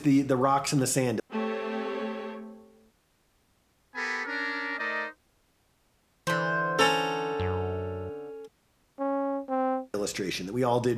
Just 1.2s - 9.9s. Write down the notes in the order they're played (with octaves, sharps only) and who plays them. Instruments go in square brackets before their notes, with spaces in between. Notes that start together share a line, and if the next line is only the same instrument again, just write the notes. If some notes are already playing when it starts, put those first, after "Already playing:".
[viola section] A3 C4 G4 C#5
[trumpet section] B3 G4 A4 A#4 G#5 B5
C#4 D4 A#4
A3 D#4 A#4 C5 D5 D#5
[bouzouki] D3 C5 [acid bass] E3
[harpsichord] C#4 A#5 [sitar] A4
[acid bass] F#2
[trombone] C#4
C4